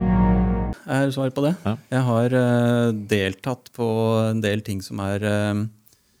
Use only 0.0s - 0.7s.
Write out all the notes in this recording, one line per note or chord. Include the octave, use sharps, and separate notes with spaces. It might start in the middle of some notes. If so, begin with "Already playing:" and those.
Already playing: A#1 G#2 D#3 F#3 A#3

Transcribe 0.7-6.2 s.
er svaret på det. Ja. Jeg har deltatt på en del ting som er